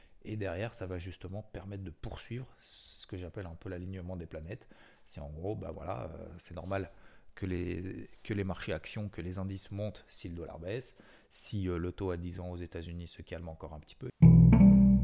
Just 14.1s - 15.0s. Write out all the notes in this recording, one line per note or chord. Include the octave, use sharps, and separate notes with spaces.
B1 B2 E3
A3
G3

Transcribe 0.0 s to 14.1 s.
Et derrière, ça va justement permettre de poursuivre ce que j'appelle un peu l'alignement des planètes. C'est en gros, bah voilà, euh, c'est normal que les, marchés actions, que les indices montent si le dollar baisse, si euh, le taux à 10 ans aux États-Unis se calme encore un petit peu,